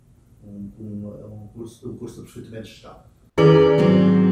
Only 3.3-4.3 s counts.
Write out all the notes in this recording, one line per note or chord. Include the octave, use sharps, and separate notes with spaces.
D#3 C#4 E4 G#4 B4 D5
G#2 F#3 C4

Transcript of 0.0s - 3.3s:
um, um, um, curso, um curso de aperfeiçoamento de Gestão.